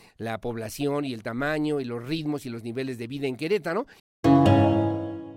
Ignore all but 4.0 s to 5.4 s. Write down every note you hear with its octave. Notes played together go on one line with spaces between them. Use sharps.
C#3 E3
G#2 C#4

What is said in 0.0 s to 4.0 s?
la población y el tamaño y los ritmos y los niveles de vida en Querétaro,